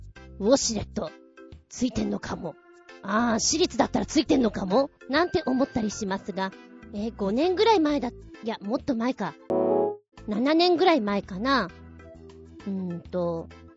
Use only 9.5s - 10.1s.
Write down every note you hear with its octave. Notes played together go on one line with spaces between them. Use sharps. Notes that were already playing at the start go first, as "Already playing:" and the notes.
Already playing: A2 F#3 B3
G#4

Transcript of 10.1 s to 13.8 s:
7年ぐらい前かな。うーんと、